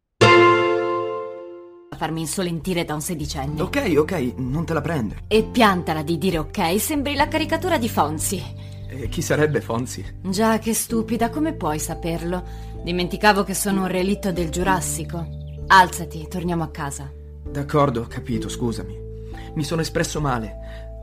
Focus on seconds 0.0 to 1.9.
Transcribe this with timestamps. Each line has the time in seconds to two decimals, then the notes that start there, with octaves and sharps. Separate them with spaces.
0.21 F4 A4 C5